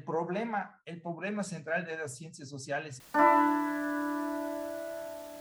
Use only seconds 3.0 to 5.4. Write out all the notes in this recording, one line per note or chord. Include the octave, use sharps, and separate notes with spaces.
D4 E4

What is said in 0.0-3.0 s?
problema, el problema central de las ciencias sociales